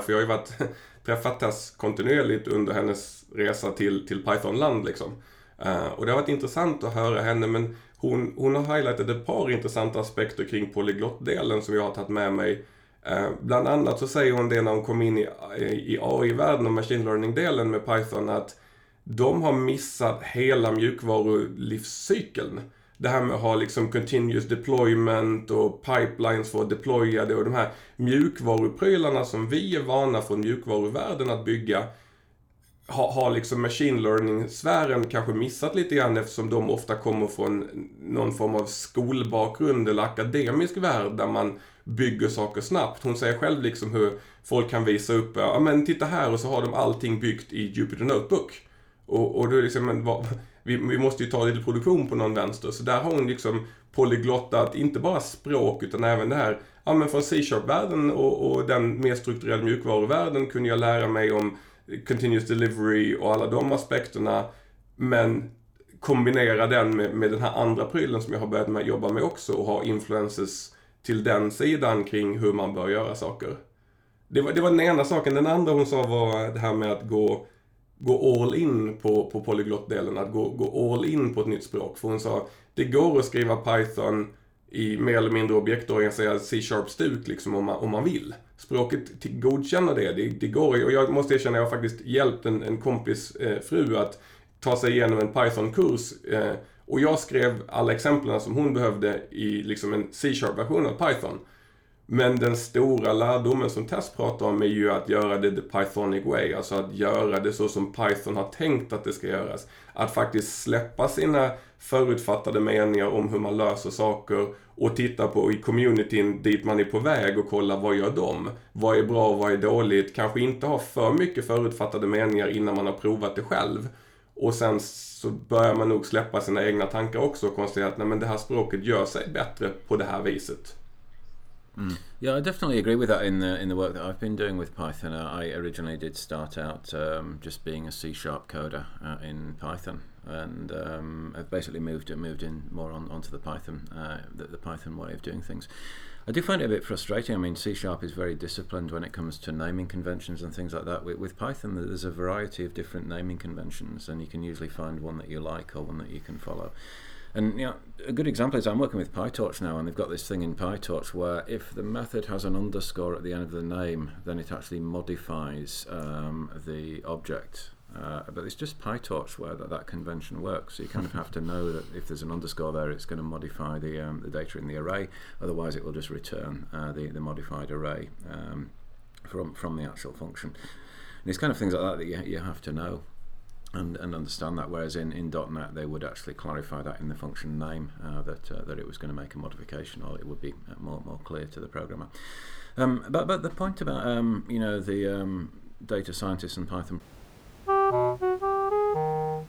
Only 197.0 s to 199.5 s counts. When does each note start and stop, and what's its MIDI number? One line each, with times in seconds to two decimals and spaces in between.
197.68 197.90 67
197.92 198.10 47
198.22 198.34 66
198.42 198.67 67
198.71 198.92 68
198.95 199.41 51